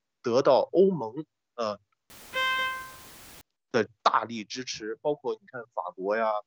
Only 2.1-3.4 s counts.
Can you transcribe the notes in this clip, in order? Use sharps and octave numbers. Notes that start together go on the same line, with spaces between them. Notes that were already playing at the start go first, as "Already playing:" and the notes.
C5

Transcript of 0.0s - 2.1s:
得到欧盟，呃。